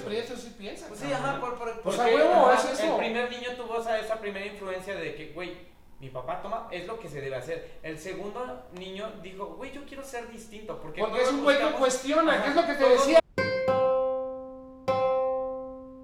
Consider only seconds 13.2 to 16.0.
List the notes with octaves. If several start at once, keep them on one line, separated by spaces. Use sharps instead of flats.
C5
C4
C4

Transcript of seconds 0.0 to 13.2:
prieto sí piensa. Pues sí, ajá, por, por, Pues por- a huevo, ajá, es eso. El primer niño tuvo esa, esa primera influencia de que, güey, mi papá toma, es lo que se debe hacer. El segundo niño dijo, güey, yo quiero ser distinto. Porque, Porque es un güey que cuestiona, Ajá, que es lo que te decía.